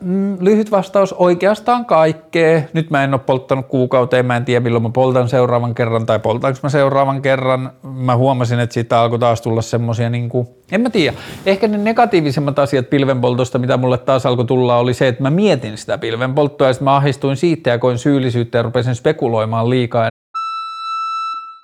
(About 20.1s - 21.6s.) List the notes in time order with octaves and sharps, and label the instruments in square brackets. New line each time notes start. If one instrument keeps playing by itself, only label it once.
[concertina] E6